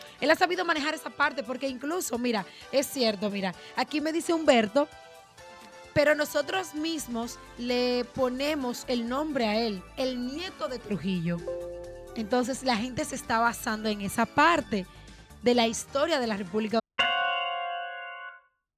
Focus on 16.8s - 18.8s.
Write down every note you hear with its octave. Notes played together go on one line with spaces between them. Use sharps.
C5 C#5 F5 F#5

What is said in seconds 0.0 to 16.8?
él ha sabido manejar esa parte, porque incluso, mira, es cierto, mira, aquí me dice Humberto, pero nosotros mismos le ponemos el nombre a él, el nieto de Trujillo. Entonces la gente se está basando en esa parte de la historia de la República